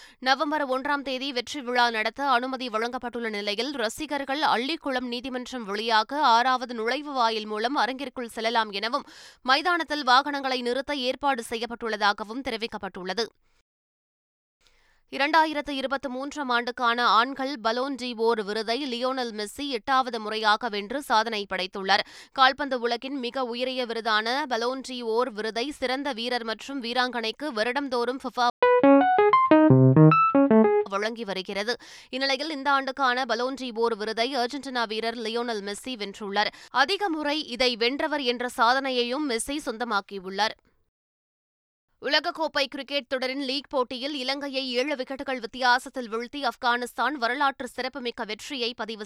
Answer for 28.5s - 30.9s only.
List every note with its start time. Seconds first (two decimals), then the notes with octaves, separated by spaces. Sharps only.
28.63 B4
28.83 C#4
29.01 F#5
29.18 G#4
29.33 C6
29.51 D#4
29.70 C3
29.96 D#3
30.11 E6
30.35 C#4
30.51 A3
30.64 G#4